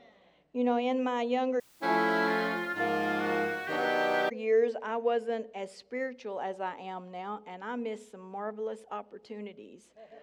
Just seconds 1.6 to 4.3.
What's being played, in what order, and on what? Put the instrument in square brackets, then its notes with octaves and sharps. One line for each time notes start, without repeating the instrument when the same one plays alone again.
[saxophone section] F3 A3 C#4 [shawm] E4
[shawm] F4
[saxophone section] G#2 F3 A#3 [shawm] F4
[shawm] F#4
[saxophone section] D#3 F#3 B3 D4 [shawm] G4